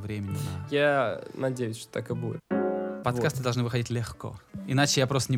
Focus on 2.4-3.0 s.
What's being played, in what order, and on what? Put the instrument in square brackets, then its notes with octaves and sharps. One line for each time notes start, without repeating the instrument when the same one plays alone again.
[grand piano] G#2 F#3 C#4 F#4 [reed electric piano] G#3